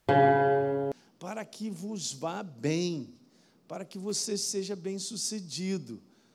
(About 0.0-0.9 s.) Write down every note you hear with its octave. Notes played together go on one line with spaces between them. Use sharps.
C#3